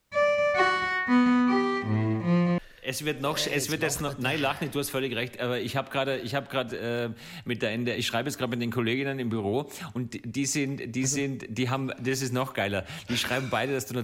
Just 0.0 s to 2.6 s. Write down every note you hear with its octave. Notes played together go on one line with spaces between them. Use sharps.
D5
F#4
B3
G4
A2
F3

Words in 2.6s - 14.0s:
Es wird noch, Äh, es wird jetzt noch, nein, lach nicht, du hast völlig recht, aber ich habe gerade, ich habe gerade äh, mit der, in der, ich schreibe jetzt gerade mit den Kolleginnen im Büro und die, sind, die sind, die haben, das ist noch geiler, die schreiben beide, dass du nur